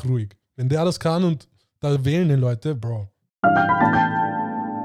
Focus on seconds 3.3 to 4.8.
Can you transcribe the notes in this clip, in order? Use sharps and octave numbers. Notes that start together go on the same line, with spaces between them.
G2 E3 G3 D4 F5 F6
G5 G6
B5 B6
A2 E3 B3 D4 A5 A6
G5 G6